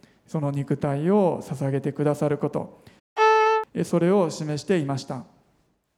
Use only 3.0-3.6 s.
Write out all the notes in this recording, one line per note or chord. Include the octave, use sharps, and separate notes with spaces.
A4